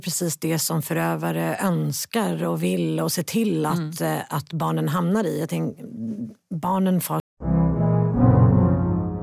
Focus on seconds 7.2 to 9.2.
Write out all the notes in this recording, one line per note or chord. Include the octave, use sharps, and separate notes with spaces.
C2 E3
A#2 E3 G#3
F#1 B1 A#2 C#3 B3 C4
C#3 F3 F#3
G#2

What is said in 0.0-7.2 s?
precis det som förövare önskar och vill och ser till att, mm. eh, att barnen hamnar i. Jag tänk, barnen far